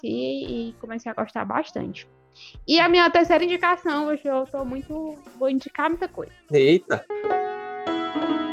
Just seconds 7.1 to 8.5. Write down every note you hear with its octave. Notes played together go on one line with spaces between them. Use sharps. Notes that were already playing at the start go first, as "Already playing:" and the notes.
Already playing: G#4
G#4
F#4
E4
D#4
E4
D#4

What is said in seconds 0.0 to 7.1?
e comecei a gostar bastante. E a minha terceira indicação, hoje eu tô muito. Vou indicar muita coisa. Eita!